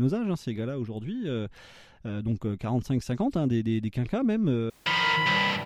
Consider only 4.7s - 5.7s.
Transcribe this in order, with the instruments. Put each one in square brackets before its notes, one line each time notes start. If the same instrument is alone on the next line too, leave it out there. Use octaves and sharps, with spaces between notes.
[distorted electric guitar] D#3 F3 [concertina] B5
[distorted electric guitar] C2 G2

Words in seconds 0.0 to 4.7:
nos âges, hein, ces gars-là aujourd'hui, euh, euh, donc 45-50, hein, des, des, quinquas même.